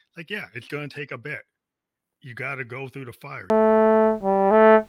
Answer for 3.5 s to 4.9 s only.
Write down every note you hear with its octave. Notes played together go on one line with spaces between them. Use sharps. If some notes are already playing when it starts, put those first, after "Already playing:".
Already playing: A3
G3
A3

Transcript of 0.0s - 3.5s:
Like, yeah, it's going to take a bit. You got to go through the fire.